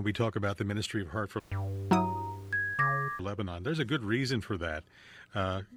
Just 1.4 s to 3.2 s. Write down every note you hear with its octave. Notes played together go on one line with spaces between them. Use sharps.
G2
F#3 E4 A#5 D#6
G#6
C#3 D6 G#6 A#6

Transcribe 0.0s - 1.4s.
we talk about the ministry of Heart for